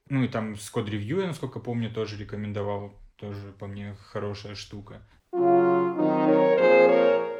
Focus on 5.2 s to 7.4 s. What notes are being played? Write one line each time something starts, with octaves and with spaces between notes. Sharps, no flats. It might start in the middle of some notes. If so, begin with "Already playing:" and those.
C#3 F#3 C#4 F4
D#3 F#3 C4 D#4
A#4 C#5
A#2 F3 C4 G#4 C5
A#4 C#5